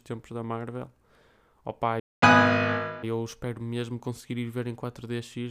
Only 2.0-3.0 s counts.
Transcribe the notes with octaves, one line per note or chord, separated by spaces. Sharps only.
G#1 B3 B4 G#5 D#6 F#6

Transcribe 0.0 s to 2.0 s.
tempos da Marvel. Opa,